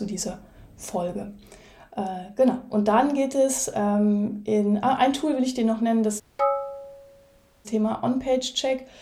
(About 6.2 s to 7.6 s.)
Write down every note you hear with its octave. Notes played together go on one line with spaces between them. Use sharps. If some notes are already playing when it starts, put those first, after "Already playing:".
C#5 G#5 D#6 E6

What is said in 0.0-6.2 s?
dieser Folge. Äh, genau. Und dann geht es ähm, in, ah, ein Tool will ich dir noch nennen, das